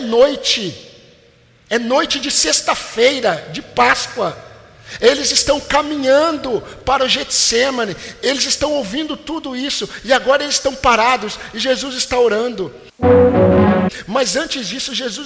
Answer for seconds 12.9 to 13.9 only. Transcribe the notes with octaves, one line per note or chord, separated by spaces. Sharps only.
F#2 B3
G#2 F#3
F#2
G#3
F#3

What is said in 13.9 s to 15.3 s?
Mas antes disso, Jesus